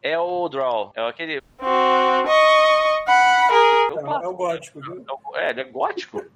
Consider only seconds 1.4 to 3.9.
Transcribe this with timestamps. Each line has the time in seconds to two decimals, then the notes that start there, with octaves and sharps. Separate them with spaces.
1.61 C4 F#4
2.27 D#5 C#6
3.07 F#5 B5
3.52 G#4 A#4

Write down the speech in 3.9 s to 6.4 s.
o É, é o gótico, viu? É, é, ele é gótico?